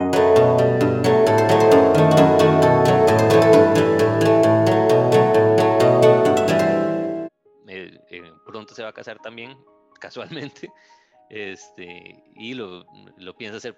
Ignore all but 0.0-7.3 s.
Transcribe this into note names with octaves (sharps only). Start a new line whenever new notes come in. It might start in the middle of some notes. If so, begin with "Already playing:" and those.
Already playing: F#2 D#5
F#3 A3 B4
B2
G3
G2
F#3 A3
A2 A4
C5
F#3 A3 D#5
C5
F#2
D#3 A3
F#4
F#2 E4
D#3 A3 F#4
B2 A4
F#3 A3
A2 D#5
C5
E3 A3 B4
A4
G2 B4
E3 G3
A2
E3 A3
A2
F#3 A3
B2
F#3 A3
A2
F#3 A3
B2 D#5
A3 F#5
G2 F#5
E5
E3 G3 E5
C5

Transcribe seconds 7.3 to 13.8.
eh, eh, pronto se va a casar también, casualmente, este, y lo, lo piensa hacer